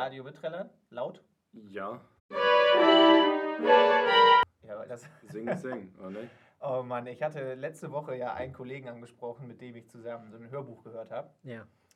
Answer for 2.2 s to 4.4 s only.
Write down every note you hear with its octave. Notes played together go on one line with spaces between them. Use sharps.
B4 C#5 D5
E4 F#4 G4 D5 A5 B5
D#4
A#3 G#4 B4 C#5 D5 A5
A#4 G5 A#5 B5